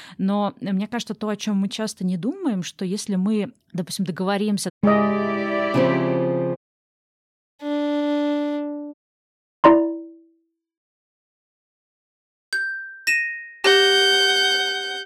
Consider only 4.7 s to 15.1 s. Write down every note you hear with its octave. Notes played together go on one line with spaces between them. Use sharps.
G#3 E4 G4 D5 D#5
C#3 F3 C4
D4
E4 D5 A#5 C6
G6
A#6 D#7 E7
G4 F#5 G6 A#6